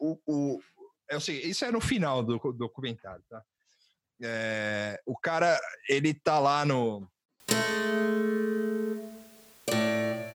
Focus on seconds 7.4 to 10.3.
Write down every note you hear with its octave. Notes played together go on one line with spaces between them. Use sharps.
G#3 A3
A2 D5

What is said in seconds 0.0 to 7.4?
o, o é o seguinte, isso é no final do documentário, tá? É, o cara, ele tá lá no.